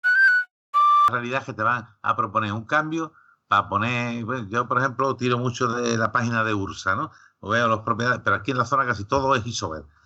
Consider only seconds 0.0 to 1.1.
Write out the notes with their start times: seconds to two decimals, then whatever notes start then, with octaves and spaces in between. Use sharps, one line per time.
0.04 F#6
0.15 G6
0.28 F#6
0.74 D6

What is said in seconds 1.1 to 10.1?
realidad es que te van a proponer un cambio para poner, yo por ejemplo tiro mucho de la página de Ursa, ¿no? O veo los propiedades, pero aquí en la zona casi todo es Isover.